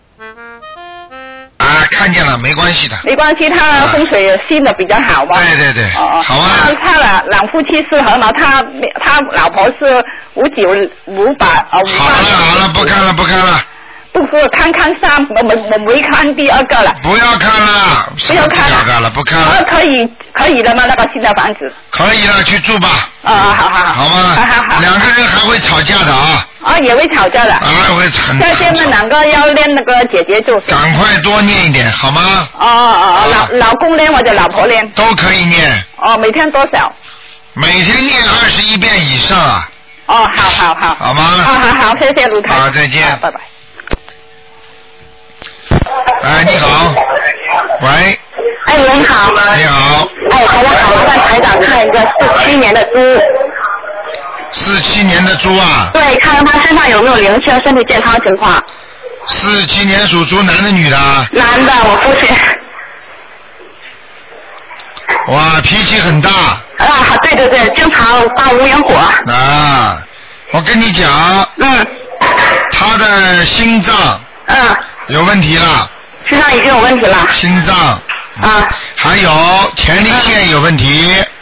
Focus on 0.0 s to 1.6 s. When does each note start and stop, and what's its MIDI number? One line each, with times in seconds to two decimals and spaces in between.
0.20 0.30 57
0.36 0.56 58
0.61 0.71 75
0.76 1.03 65
1.10 1.43 60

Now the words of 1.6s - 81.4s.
啊，看见了，没关系的。没关系，他风水新的比较好嘛。对对对哦，好啊他他两两夫妻是合嘛，他他老婆是五九五百啊五好了好了，不看了不看了，不是看看三，我我我没看第二个了。不要看了，不要看了不要看了，不看啊，了，可以可以了吗？那个新的房子？可以了，去住吧，啊，好好好。好吗？好好好。两个人还会吵架的啊，啊，也会吵架的。啊，会很在下面很吵两个要练那个姐姐咒。赶快多念一点，好吗？哦哦哦，老老公练或者老婆练。都可以念，哦，每天多少？每天念二十一遍以上啊，哦，好好好。好吗？好好好，谢谢卢台。好再见拜拜。哎，你好，喂，哎，你好。你好，哎，台长好，麻烦台长看一个四七年的猪，四七年的猪啊，对，看看他身上有没有灵性，身体健康情况。四七年属猪，男的女的啊？男的，我父亲。哇，脾气很大啊，对对对，经常发无影火。啊！我跟你讲，嗯他的心脏嗯，有问题了，身上已经有问题了。心脏啊，还有前列腺有问题，